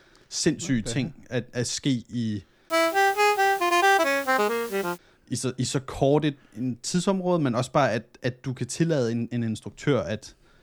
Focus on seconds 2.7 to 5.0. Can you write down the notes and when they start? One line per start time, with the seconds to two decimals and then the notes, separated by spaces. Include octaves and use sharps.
2.72 E4
2.94 G4
3.16 G#4
3.38 G4
3.61 F4
3.71 F4
3.82 G4
3.99 E4
4.04 C#4
4.26 C4
4.38 G#3
4.49 A#3
4.71 G3
4.83 F3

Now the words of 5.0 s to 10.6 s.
i, så, i så kort et en tidsområde, men også bare, at, at du kan tillade en, en instruktør at